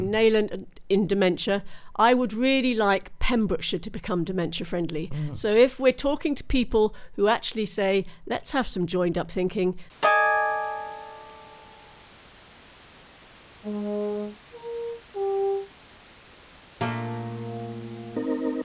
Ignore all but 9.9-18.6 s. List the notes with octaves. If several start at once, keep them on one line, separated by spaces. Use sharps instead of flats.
A4 D5 D#5 G#5
G#3
A#4
G4
A#2 A3 A#3 D4
C4 D#4 A#4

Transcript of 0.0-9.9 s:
in Neyland, and in dementia. I would really like Pembrokeshire to become dementia friendly. Mm. So if we're talking to people who actually say, let's have some joined up thinking,